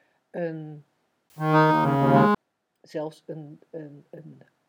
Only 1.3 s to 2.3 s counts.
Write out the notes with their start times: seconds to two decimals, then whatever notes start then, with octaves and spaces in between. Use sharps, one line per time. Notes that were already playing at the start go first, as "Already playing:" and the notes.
1.39 D#3
1.53 D#4
1.69 D#2
1.83 C#3
1.98 D#2
2.13 G#3